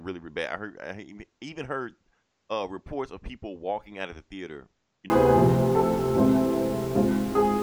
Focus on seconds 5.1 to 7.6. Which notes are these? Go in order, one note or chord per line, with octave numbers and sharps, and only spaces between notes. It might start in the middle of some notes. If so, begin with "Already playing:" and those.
Already playing: D2 C3 E3 B3 G#4 B4 C5
D2 C3 F3
A4
C3 E3 G#3 C4 E4
G#2 G#3 C4 F4
G#4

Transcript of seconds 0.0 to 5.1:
really, really bad. I heard, I even heard uh reports of people walking out of the theater, you